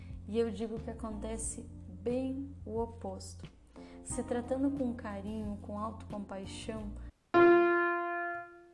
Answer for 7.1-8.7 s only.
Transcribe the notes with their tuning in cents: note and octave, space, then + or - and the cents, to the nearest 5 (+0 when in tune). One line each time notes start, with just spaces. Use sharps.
F4 -15